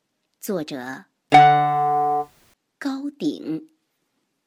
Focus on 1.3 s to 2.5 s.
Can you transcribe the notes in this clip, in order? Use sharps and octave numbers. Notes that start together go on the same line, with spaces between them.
D3 F#5